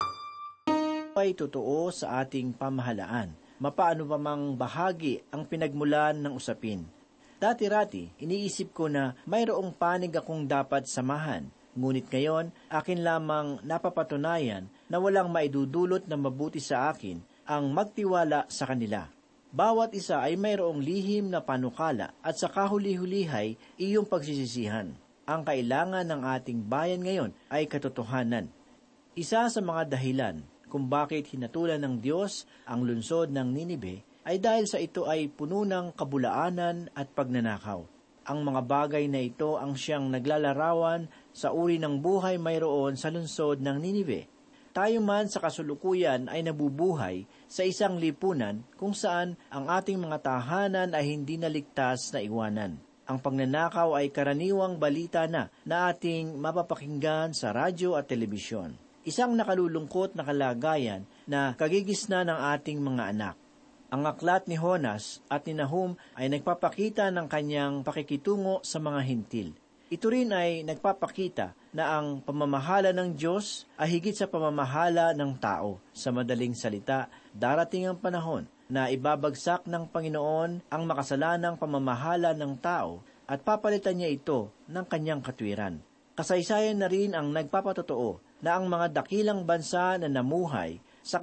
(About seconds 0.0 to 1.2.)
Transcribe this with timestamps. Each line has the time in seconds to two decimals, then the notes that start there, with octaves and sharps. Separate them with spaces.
0.01 D6
0.67 D#4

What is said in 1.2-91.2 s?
ay totoo sa ating pamahalaan. Mapaano pa mang bahagi ang pinagmulan ng usapin. Dati-rati, iniisip ko na mayroong panig akong dapat samahan. Ngunit ngayon, akin lamang napapatunayan na walang maidudulot na mabuti sa akin ang magtiwala sa kanila. bawat isa ay mayroong lihim na panukala at sa kahuli-hulihay iyong pagsisisihan. Ang kailangan ng ating bayan ngayon ay katotohanan. Isa sa mga dahilan kung bakit hinatulan ng Diyos ang lunsod ng Ninibe ay dahil sa ito ay puno ng kabulaanan at pagnanakaw. Ang mga bagay na ito ang siyang naglalarawan sa uri ng buhay mayroon sa lunsod ng Ninibe. Tayo man sa kasulukuyan ay nabubuhay sa isang lipunan kung saan ang ating mga tahanan ay hindi naligtas na iwanan. Ang pagnanakaw ay karaniwang balita na na ating mapapakinggan sa radyo at telebisyon. Isang nakalulungkot na kalagayan na kagigisna ng ating mga anak. Ang aklat ni Honas at ni Nahum ay nagpapakita ng kanyang pakikitungo sa mga hintil. Ito rin ay nagpapakita na ang pamamahala ng Diyos ay higit sa pamamahala ng tao. Sa madaling salita, darating ang panahon na ibabagsak ng Panginoon ang makasalanang pamamahala ng tao at papalitan niya ito ng kanyang katwiran. Kasaysayan na rin ang nagpapatotoo na ang mga dakilang bansa na namuhay sa